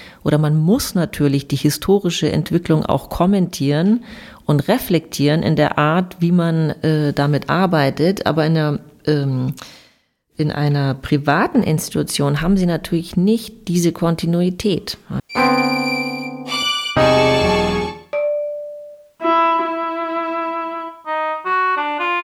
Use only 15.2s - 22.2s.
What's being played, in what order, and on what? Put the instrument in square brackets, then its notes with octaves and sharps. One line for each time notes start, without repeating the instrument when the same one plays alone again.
[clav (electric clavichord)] D3 B3 C4 [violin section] D7
[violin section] D6 F#6
[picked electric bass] E1 C3 [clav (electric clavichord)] G3 D#4 [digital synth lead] G#4 [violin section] D5 A5 C#6
[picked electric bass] E1 F#3
[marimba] D5
[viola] E4
E4
[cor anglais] D#4
F#4
D4
F4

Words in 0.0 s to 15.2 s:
oder man muss natürlich die historische Entwicklung auch kommentieren und reflektieren in der Art, wie man äh, damit arbeitet. Aber in der ähm, in einer privaten Institution haben sie natürlich nicht diese Kontinuität.